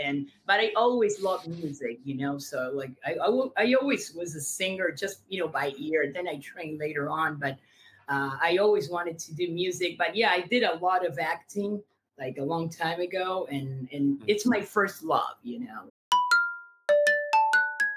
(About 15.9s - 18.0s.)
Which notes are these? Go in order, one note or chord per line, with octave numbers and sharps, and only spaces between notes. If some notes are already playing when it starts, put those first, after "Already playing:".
B5
F6
D5
A6
A5
F#6
G#6